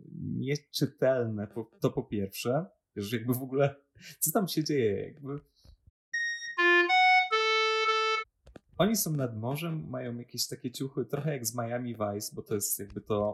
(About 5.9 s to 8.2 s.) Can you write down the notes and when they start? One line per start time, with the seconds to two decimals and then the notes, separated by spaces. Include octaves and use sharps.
6.13 A#6
6.58 F4
6.88 F#5
7.31 A4
7.87 A4